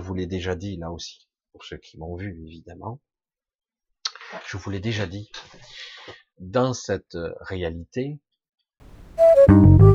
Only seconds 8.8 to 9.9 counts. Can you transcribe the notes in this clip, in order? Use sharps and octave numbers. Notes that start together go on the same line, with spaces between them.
E5
C#5
G2 D#4
F#1
G#1 G4